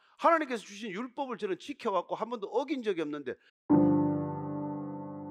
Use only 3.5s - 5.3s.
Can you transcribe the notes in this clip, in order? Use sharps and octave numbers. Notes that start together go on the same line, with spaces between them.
G2 D3 F3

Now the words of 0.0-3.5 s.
하나님께서 주신 율법을 저는 지켜왔고 한 번도 어긴 적이 없는데